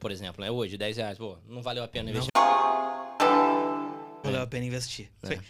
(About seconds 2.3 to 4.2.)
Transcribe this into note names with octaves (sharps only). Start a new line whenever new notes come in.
C3 F4 G#4 C#6
D3 E3 G3 A4